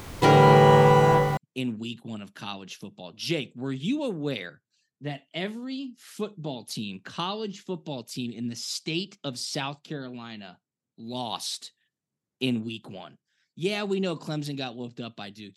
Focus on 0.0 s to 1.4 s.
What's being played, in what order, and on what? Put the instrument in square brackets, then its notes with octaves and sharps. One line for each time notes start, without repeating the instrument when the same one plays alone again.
[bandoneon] A2 E3 [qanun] D3 G3 A#4 [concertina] B5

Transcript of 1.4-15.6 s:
in week one of college football. Jake, were you aware that every football team, college football team in the state of South Carolina lost in week one? Yeah, we know Clemson got whooped up by Duke.